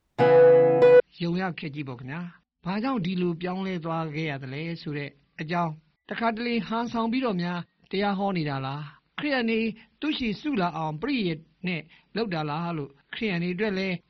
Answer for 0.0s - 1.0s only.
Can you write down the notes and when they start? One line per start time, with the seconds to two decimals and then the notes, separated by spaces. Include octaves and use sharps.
0.18 C#3 E3 B3
0.82 B4